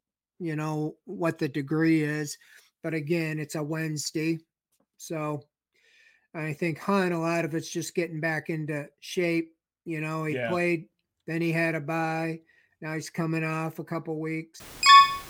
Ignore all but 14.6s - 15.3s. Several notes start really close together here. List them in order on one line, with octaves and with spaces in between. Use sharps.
D#7 C#6 A6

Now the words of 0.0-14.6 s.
you know, what the degree is. But again, it's a Wednesday. So I think Hunt, a lot of it's just getting back into shape. You know, he Yeah. played, then he had a bye. Now he's coming off a couple weeks.